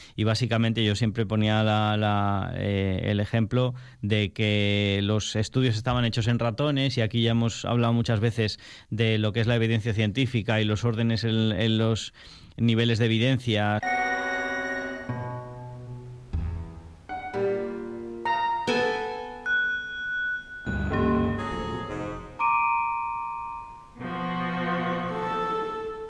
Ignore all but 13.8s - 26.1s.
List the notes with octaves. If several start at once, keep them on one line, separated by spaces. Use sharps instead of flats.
C3 B3 C#5 F#5 F#6 A#6 C#7
B2
E2
F#5
A#2 G3
F5 A#5
B3 A4 G#5
F#6
D2 G2 B2 F#6
G1 C#2 C#3 E3 A#3 G4
F#3 G#4 A4
D1 D2 F3
B2 B3
F1 G#2
A#5 C6 D6 D7 D#7
B2 F3 F#4
A4